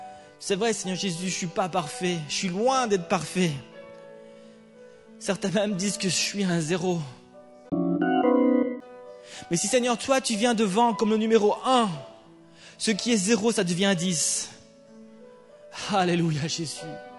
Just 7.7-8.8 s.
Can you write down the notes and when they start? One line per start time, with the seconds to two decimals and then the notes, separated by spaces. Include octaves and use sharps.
7.72 F3 F#3 C#4 D4 E4
8.02 C4 D#4 F#4 F5 F#5
8.23 B3 C#4 D#4 B4 C5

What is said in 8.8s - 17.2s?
Mais si, Seigneur, toi, tu viens devant comme le numéro un, ce qui est zéro, ça devient dix. Alléluia, Jésus.